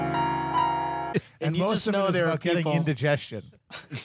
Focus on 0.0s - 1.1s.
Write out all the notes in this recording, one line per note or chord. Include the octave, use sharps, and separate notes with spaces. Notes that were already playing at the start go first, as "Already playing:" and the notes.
Already playing: D2 C#3 E3
A#5
B5
A#5